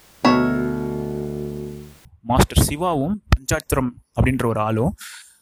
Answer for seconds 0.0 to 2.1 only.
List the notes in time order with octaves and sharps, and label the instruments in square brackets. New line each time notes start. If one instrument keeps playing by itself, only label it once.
[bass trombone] D2 [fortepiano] B2 [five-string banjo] A#4 C#5 E5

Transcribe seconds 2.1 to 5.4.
மாஸ்டர் சிவாவும் பஞ்சாத்திரம் அப்படின்ற ஒரு ஆளும்